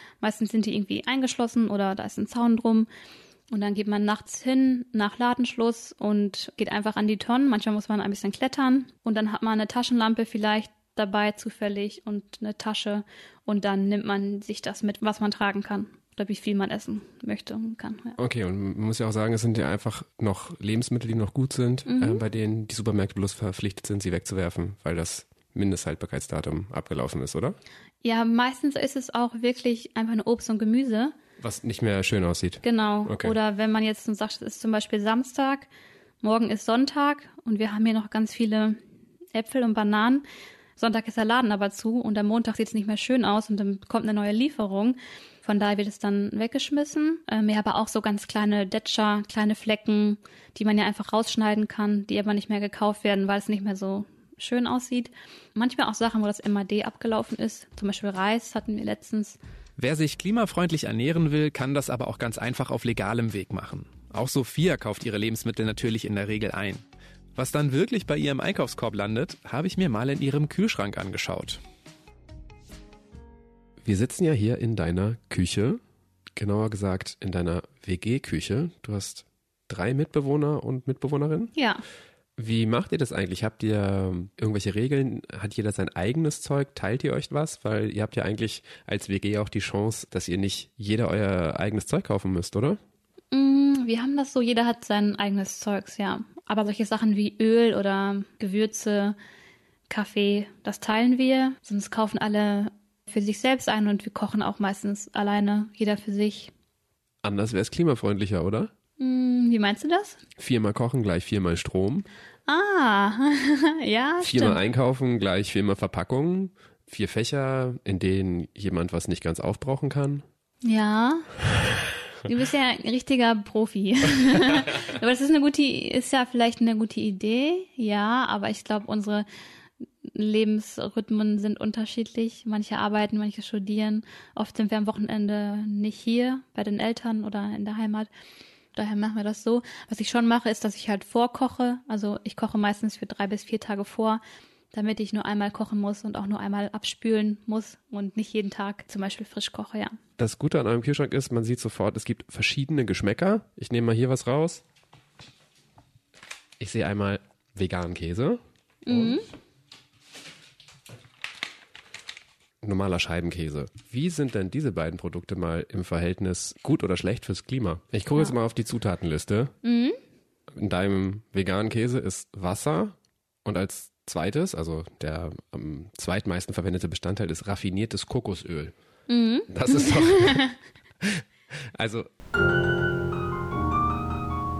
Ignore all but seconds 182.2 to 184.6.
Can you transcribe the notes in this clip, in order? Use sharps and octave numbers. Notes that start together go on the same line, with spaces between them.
F#1 F2 C3 F3 F6
F#6
F#6
F#6
D#6
C6
E1 D#2 D#3 C#6
D6
D#6
D#6
C#6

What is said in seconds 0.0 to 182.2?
Meistens sind die irgendwie eingeschlossen oder da ist ein Zaun drum. Und dann geht man nachts hin nach Ladenschluss und geht einfach an die Tonnen. Manchmal muss man ein bisschen klettern und dann hat man eine Taschenlampe vielleicht dabei zufällig und eine Tasche und dann nimmt man sich das mit, was man tragen kann oder wie viel man essen möchte und kann. Ja. Okay, und man muss ja auch sagen, es sind ja einfach noch Lebensmittel, die noch gut sind, mhm. äh, bei denen die Supermärkte bloß verpflichtet sind, sie wegzuwerfen, weil das Mindesthaltbarkeitsdatum abgelaufen ist, oder? Ja, meistens ist es auch wirklich einfach nur Obst und Gemüse. Was nicht mehr schön aussieht. Genau. Okay. Oder wenn man jetzt sagt, es ist zum Beispiel Samstag, morgen ist Sonntag und wir haben hier noch ganz viele Äpfel und Bananen, Sonntag ist der Laden aber zu und am Montag sieht es nicht mehr schön aus und dann kommt eine neue Lieferung. Von daher wird es dann weggeschmissen. Ähm, ja, aber auch so ganz kleine Detscher, kleine Flecken, die man ja einfach rausschneiden kann, die aber nicht mehr gekauft werden, weil es nicht mehr so schön aussieht. Manchmal auch Sachen, wo das MAD abgelaufen ist. Zum Beispiel Reis hatten wir letztens. Wer sich klimafreundlich ernähren will, kann das aber auch ganz einfach auf legalem Weg machen. Auch Sophia kauft ihre Lebensmittel natürlich in der Regel ein. Was dann wirklich bei ihr im Einkaufskorb landet, habe ich mir mal in ihrem Kühlschrank angeschaut. Wir sitzen ja hier in deiner Küche, genauer gesagt in deiner WG-Küche. Du hast drei Mitbewohner und Mitbewohnerinnen? Ja. Wie macht ihr das eigentlich? Habt ihr irgendwelche Regeln? Hat jeder sein eigenes Zeug? Teilt ihr euch was? Weil ihr habt ja eigentlich als WG auch die Chance, dass ihr nicht jeder euer eigenes Zeug kaufen müsst, oder? Mm, wir haben das so, jeder hat sein eigenes Zeugs, ja. Aber solche Sachen wie Öl oder Gewürze, Kaffee, das teilen wir. Sonst kaufen alle für sich selbst ein und wir kochen auch meistens alleine, jeder für sich. Anders wäre es klimafreundlicher, oder? Hm, wie meinst du das? Viermal kochen gleich viermal Strom. Ah, ja. Viermal stimmt. einkaufen gleich viermal Verpackung. Vier Fächer, in denen jemand was nicht ganz aufbrauchen kann. Ja. Du bist ja ein richtiger Profi. aber das ist eine gute, ist ja vielleicht eine gute Idee, ja, aber ich glaube, unsere Lebensrhythmen sind unterschiedlich. Manche arbeiten, manche studieren. Oft sind wir am Wochenende nicht hier bei den Eltern oder in der Heimat. Daher machen wir das so. Was ich schon mache, ist, dass ich halt vorkoche. Also ich koche meistens für drei bis vier Tage vor, damit ich nur einmal kochen muss und auch nur einmal abspülen muss und nicht jeden Tag zum Beispiel frisch koche, ja. Das Gute an eurem Kühlschrank ist, man sieht sofort, es gibt verschiedene Geschmäcker. Ich nehme mal hier was raus. Ich sehe einmal veganen Käse. Mhm. normaler Scheibenkäse. Wie sind denn diese beiden Produkte mal im Verhältnis gut oder schlecht fürs Klima? Ich gucke ja. jetzt mal auf die Zutatenliste. Mhm. In deinem veganen Käse ist Wasser und als zweites, also der am zweitmeisten verwendete Bestandteil ist raffiniertes Kokosöl. Mhm. Das ist doch. also,